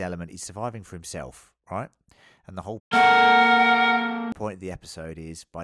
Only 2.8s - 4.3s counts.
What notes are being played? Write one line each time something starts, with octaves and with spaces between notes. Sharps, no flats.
A#3 A4 A#4 F#5